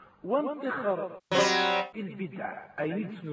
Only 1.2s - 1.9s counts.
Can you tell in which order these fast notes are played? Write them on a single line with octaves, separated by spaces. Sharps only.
F#3 C4 G3